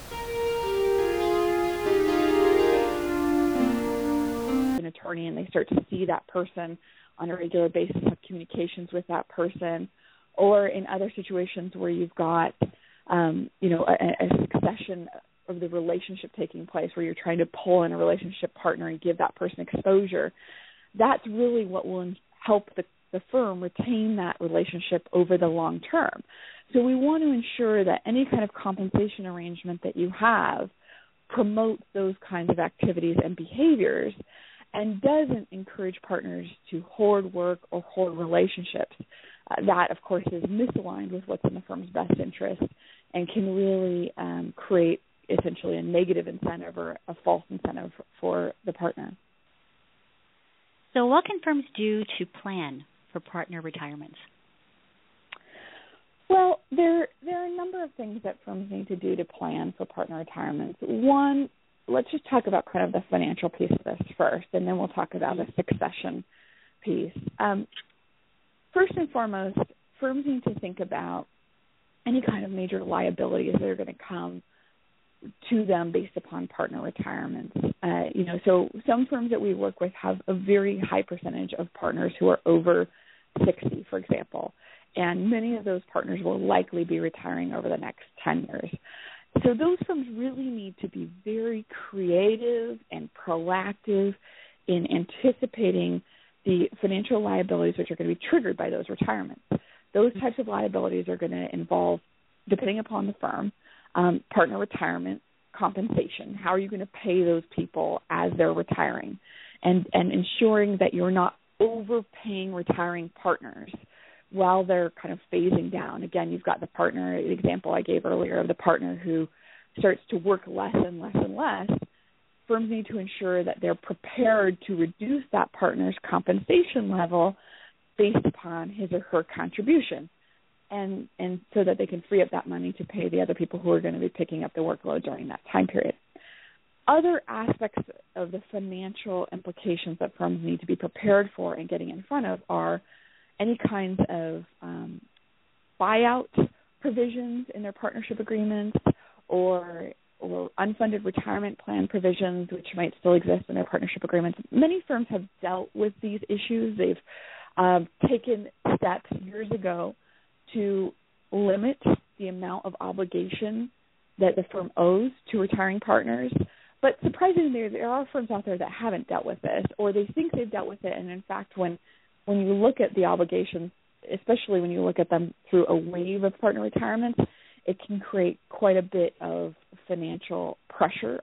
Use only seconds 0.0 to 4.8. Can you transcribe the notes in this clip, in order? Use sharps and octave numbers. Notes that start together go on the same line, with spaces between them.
A#4
A#4
A#4
G4 A#4
F4 G#4
F4 G#4
F4 G#4
D#4 G4
F4 G#4
F4 G#4
G4 A#4
F4 G#4
D4 F4
C4
A#3 D4
C4